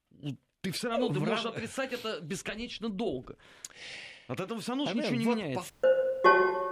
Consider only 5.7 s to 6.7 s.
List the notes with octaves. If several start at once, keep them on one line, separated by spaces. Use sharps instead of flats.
C5
F#4 G4 C#5 A5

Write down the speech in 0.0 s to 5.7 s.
Ты все равно ты можешь отрицать это бесконечно долго. От этого все равно А, ничего не вот меняется.